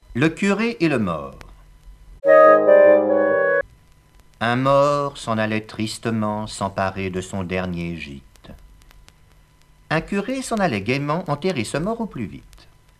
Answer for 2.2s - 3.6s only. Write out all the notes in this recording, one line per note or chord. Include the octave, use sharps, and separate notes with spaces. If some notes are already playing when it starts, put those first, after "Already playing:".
D#3 C#5 D#5
G#2
G3 C5 D5
G#2
G3 B4 C#5
D#3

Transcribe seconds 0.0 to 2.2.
Le curé et le mort.